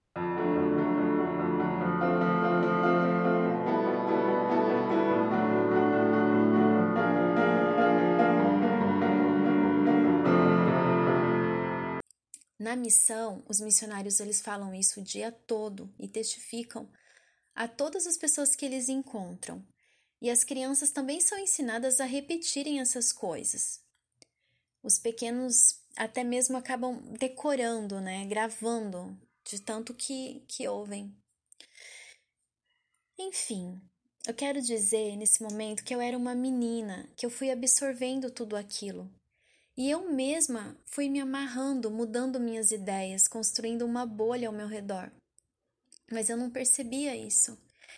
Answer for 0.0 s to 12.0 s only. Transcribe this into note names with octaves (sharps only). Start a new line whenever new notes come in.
F2
D3 F#3 A3
F2
D3 F#3 A3
F2
D3 F#3 A3
F2
D3 F#3 A3
F3
A3 C4 F4
F3
A3 C4 F4
F3
A3 C4 F4
F3
A3 C4 F4
B2
G3 B3 E4 A4
B2
G3 B3 E4 A4
B2
G3 B3 E4 A4
B2
G3 B3 E4 A4
A2
F#3 A3 D4 F#4
A2
F#3 A3 D4 F#4
A2
F#3 A3 D4 F#4
A2
F#3 A3 D4 F#4
F3
A#3 D4 F4 G#4
F3
A#3 D4 F4 G#4
F3
A#3 D4 F4 G#4
F3
A#3 D4 F4 G#4
G2
D3 F#3 A#3
G2
D3 F#3 A#3
G2
D3 F#3 A#3
G2
D3 F#3 A#3
F2
C3 F3 A3 C4
F2
C3 F3 A3 C4
F2
C3 F3 A3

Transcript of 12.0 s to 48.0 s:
Na missão, os missionários eles falam isso o dia todo e testificam a todas as pessoas que eles encontram. E as crianças também são ensinadas a repetirem essas coisas. Os pequenos até mesmo acabam decorando, né, gravando de tanto que, que ouvem. Enfim, eu quero dizer nesse momento que eu era uma menina, que eu fui absorvendo tudo aquilo. E eu mesma fui me amarrando, mudando minhas ideias, construindo uma bolha ao meu redor. Mas eu não percebia isso.